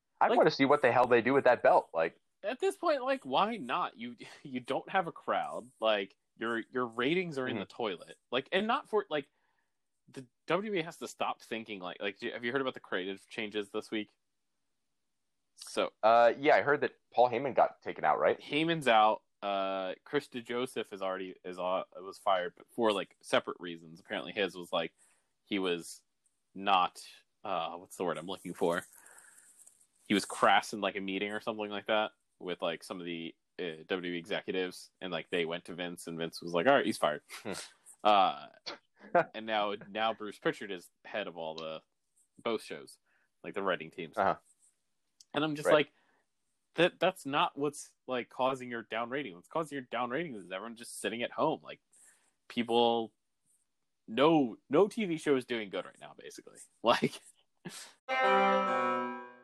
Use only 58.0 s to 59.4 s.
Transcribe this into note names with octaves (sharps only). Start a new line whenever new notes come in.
C4
G3
C4
C4
B2